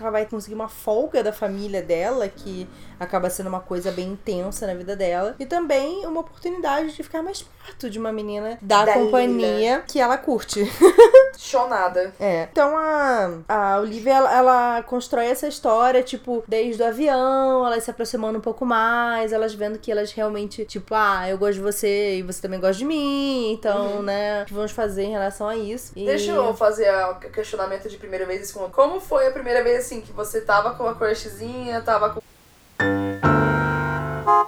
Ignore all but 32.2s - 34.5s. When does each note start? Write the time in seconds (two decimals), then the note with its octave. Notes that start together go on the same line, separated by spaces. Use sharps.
32.80 G2 B4 A6
33.23 G1 D2 A#4 G5 E6
34.26 F4 G#4